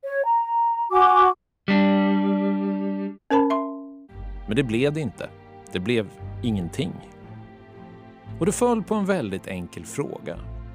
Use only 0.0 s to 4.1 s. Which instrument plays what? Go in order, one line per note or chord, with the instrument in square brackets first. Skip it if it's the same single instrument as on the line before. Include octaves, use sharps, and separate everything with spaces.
[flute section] C#5
A#5
F#4 G#5 D6
[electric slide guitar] G3 D4
[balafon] C#4 A#4 C5 A5 B5
E5 C6 C#6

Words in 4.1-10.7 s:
Men det blev det inte. Det blev ingenting. Och det föll på en väldigt enkel fråga.